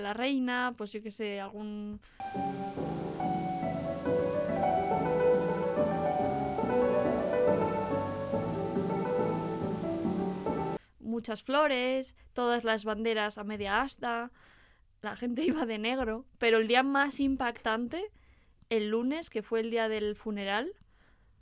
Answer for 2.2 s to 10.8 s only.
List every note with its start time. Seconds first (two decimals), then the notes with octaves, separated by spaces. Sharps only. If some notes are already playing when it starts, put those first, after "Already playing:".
Already playing: G5
2.34 F#2 C#3 G3
2.77 D2 C#3 E3 G3
3.20 F#2 C#3 E3 F#5
3.62 F#1 E2 C#3 E5
3.85 C#5
4.05 A1 G2 D3 F#3 B4
4.19 C#5
4.34 D5
4.48 F#1 E2 C#3 F#3 E5
4.56 G5
4.63 F#5
4.77 G4
4.91 C#2 C#3 E3 G3 A4
5.05 B4
5.20 B4
5.34 F#2 E3 G3 B4
5.48 A4
5.57 B4
5.63 C#5
5.76 E2 D3 G3 D5
5.91 G5
6.06 F#5
6.19 C#2 C#3 G3
6.58 B1 B2 G3 A4
6.70 B4
6.82 C#5
6.93 D5
7.04 D2 D3 F#3 E5
7.19 D5
7.33 B4
7.47 A1 G2 F#3 A4
7.61 A4
7.90 G1 G2 D3 C#5
8.32 B1 A2 E3 A4
8.55 G4
8.75 F#2 C#3 E3 G3 G4
8.90 A4
9.05 B4
9.18 B1 A2 E3 G3 A4
9.61 A1 G2 F#3 G4
9.83 E4
10.05 F#2 D3 F#3
10.18 G4
10.46 D2 C#3 E3 G3 A4
10.57 G4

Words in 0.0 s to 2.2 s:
la reina, pues yo qué sé, algún